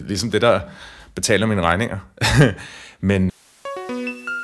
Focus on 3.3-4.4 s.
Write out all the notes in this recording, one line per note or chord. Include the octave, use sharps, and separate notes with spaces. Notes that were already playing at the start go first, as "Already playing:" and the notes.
C#5
F#4
B3
E7
F6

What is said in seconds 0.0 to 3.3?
er ligesom det, der betaler mine regninger. Men,